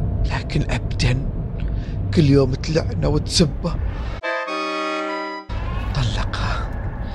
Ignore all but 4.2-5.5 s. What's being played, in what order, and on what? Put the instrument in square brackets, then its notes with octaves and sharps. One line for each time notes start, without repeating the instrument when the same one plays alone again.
[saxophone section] E4 [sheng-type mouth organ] C5 D#5 A5
[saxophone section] G3 C#4 D#4 [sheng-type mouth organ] C#6 D#6
[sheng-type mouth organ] B5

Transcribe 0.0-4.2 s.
لكن أبدا كل يوم تلعنه وتسبة